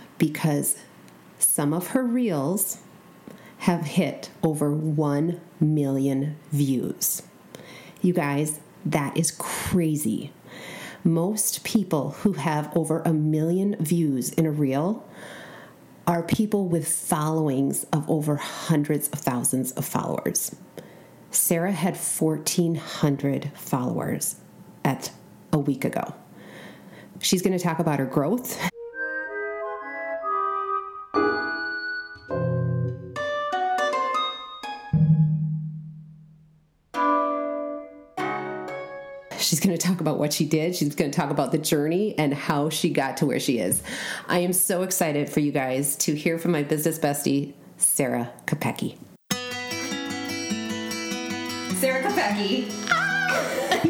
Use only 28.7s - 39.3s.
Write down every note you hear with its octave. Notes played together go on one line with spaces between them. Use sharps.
A#4
D#4 C5 G6
G#4 E5
B4 G#5 C6
C#4 D#4 E5 G#6
G4 B5 D6 D#6
E4 G#4 D6 F#6
F#2 B2 E3 C5
D5
F#4
D5
C5
D#6
G#5
D#3 E3 G3
B3 D4 E4
C#3 G#3 D#4 F#4 F#5
C#5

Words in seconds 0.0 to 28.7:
because some of her reels have hit over 1 million views. You guys, that is crazy. Most people who have over a million views in a reel are people with followings of over hundreds of thousands of followers. Sarah had 1,400 followers at a week ago. She's going to talk about her growth.